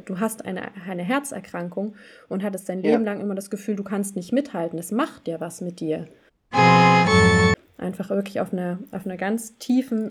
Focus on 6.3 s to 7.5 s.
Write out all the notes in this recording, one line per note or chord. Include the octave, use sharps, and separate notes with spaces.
B2 F3 B3 C4 G#4 C6
F2 G#2 F#3 A4 C#6 A6